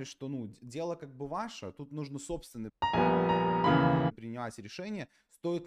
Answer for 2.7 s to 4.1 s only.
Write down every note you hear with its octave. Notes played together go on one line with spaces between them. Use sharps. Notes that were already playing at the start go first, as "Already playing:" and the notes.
A#5
A#1 A#2 G3 B3 G#5
A#5
D#2 C#3 E3 A#3 B5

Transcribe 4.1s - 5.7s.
принимать решение, стоит